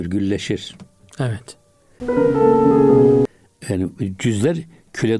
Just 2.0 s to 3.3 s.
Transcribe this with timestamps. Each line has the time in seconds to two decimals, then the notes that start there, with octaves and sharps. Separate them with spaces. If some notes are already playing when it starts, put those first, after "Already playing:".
Already playing: B3
2.08 B4
2.16 C#3 A#4
2.34 A4
2.40 A#3
2.52 A4
2.65 C#3
2.71 G#4
2.89 B2 G#4